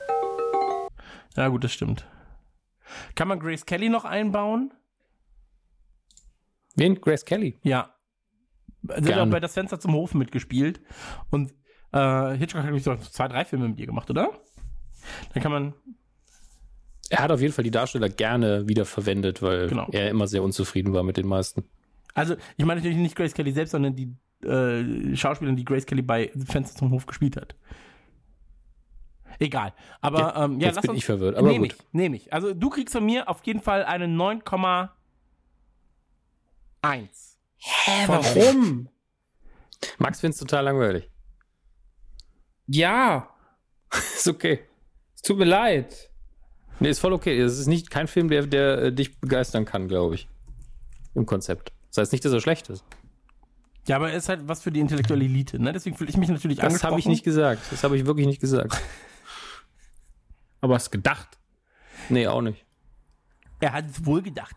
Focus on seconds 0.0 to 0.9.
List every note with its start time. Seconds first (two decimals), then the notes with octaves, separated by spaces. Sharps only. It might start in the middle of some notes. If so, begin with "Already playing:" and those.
Already playing: C#5
0.09 A#4 G5
0.23 G4
0.39 A#4
0.53 G4 G5
0.61 F#5
0.68 G4 F5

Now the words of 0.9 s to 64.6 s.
Ja, gut, das stimmt. Kann man Grace Kelly noch einbauen? Wen? Grace Kelly. Ja. Sie hat auch bei Das Fenster zum Hof mitgespielt. Und äh, Hitchcock hat, glaube so zwei, drei Filme mit ihr gemacht, oder? Dann kann man. Er hat auf jeden Fall die Darsteller gerne wieder verwendet, weil Genau. er immer sehr unzufrieden war mit den meisten. Also, ich meine natürlich nicht Grace Kelly selbst, sondern die äh, Schauspielerin, die Grace Kelly bei Fenster zum Hof gespielt hat. Egal. Aber Ja, ähm, ja, jetzt lass bin uns, ich verwirrt, aber nehm gut. Ich, nehme ich. Also du kriegst von mir auf jeden Fall eine 9,1. Hä, warum? Max find's total langweilig. Ja, Ist okay. es tut mir leid. Nee, ist voll okay. Es ist nicht kein Film, der, der äh, dich begeistern kann, glaube ich. Im Konzept. Das heißt nicht, dass er schlecht ist. Ja, aber er ist halt was für die intellektuelle Elite, ne? Deswegen fühle ich mich natürlich Das angesprochen. habe ich nicht gesagt. Das habe ich wirklich nicht gesagt. Aber hast gedacht. Nee, auch nicht. Er hat es wohl gedacht.